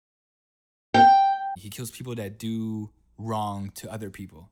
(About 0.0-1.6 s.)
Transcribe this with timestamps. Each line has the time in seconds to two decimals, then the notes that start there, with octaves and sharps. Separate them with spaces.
0.94 G5